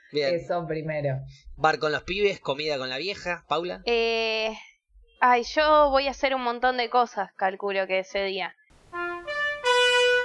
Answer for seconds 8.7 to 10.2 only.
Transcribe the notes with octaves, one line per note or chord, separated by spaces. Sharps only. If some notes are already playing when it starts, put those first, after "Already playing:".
F4
D5
B4